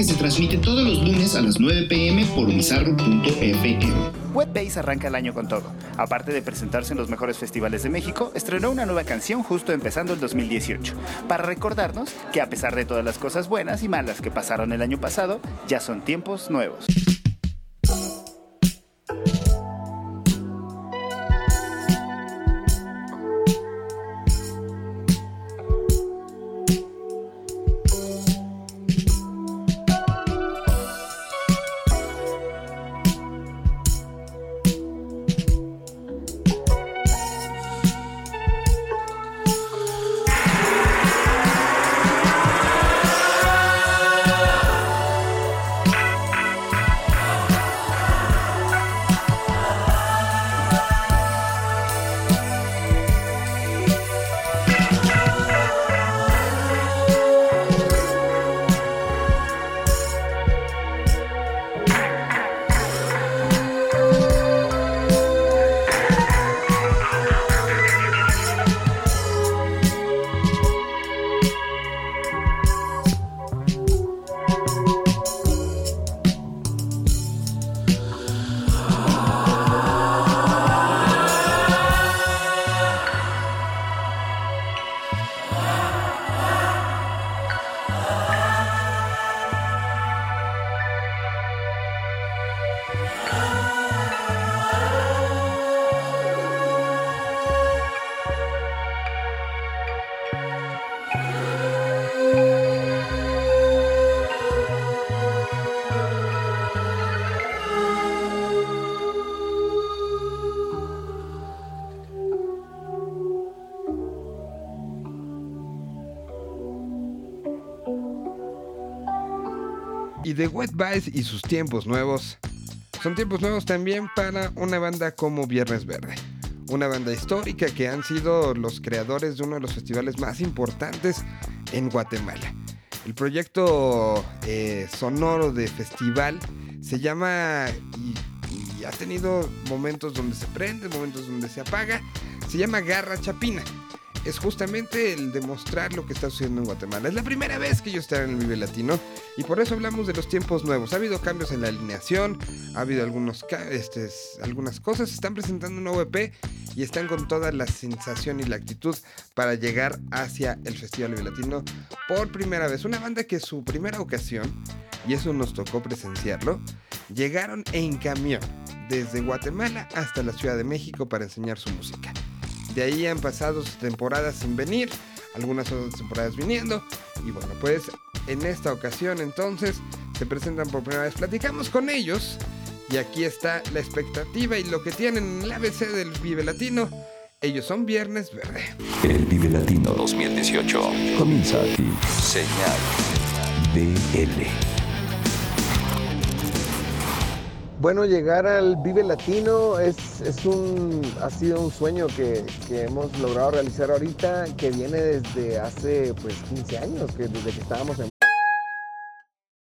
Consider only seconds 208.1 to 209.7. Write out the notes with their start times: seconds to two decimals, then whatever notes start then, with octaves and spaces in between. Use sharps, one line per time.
208.22 G#5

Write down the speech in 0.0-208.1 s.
se transmite todos los lunes a las 9 pm por bizarro.fm. Wetbase arranca el año con todo. Aparte de presentarse en los mejores festivales de México, estrenó una nueva canción justo empezando el 2018, para recordarnos que a pesar de todas las cosas buenas y malas que pasaron el año pasado, ya son tiempos nuevos. Y The Wet Vice y sus tiempos nuevos son tiempos nuevos también para una banda como Viernes Verde. Una banda histórica que han sido los creadores de uno de los festivales más importantes en Guatemala. El proyecto eh, sonoro de festival se llama y, y ha tenido momentos donde se prende, momentos donde se apaga. Se llama Garra Chapina es justamente el demostrar lo que está sucediendo en Guatemala. Es la primera vez que ellos están en el Vive Latino y por eso hablamos de los tiempos nuevos. Ha habido cambios en la alineación, ha habido algunos este, algunas cosas, están presentando un nuevo EP y están con toda la sensación y la actitud para llegar hacia el Festival Vive Latino por primera vez. Una banda que su primera ocasión, y eso nos tocó presenciarlo, llegaron en camión desde Guatemala hasta la Ciudad de México para enseñar su música. De ahí han pasado temporadas sin venir, algunas otras temporadas viniendo. Y bueno, pues en esta ocasión entonces se presentan por primera vez. Platicamos con ellos y aquí está la expectativa y lo que tienen en el ABC del Vive Latino. Ellos son Viernes Verde. El Vive Latino 2018 comienza aquí. Señal BL. Bueno, llegar al Vive Latino es, es un, ha sido un sueño que, que, hemos logrado realizar ahorita, que viene desde hace pues 15 años, que desde que estábamos en